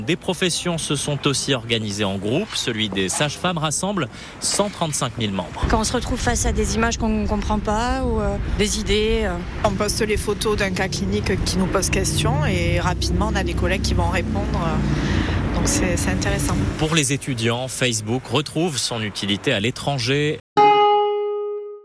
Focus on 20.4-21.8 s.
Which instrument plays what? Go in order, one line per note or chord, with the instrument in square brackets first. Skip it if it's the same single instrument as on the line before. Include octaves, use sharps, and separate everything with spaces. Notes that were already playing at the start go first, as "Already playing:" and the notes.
[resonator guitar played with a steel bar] G#4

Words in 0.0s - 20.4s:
Des professions se sont aussi organisées en groupe. Celui des sages-femmes rassemble 135 000 membres. Quand on se retrouve face à des images qu'on ne comprend pas ou euh, des idées. euh, On poste les photos d'un cas clinique qui nous pose question et rapidement on a des collègues qui vont répondre. Donc c'est intéressant. Pour les étudiants, Facebook retrouve son utilité à l'étranger.